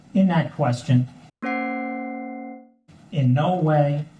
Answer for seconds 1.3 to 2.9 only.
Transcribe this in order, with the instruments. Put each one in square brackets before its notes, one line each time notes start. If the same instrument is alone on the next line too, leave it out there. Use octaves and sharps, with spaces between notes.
[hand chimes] A#3 C#4 C5 F#5 C7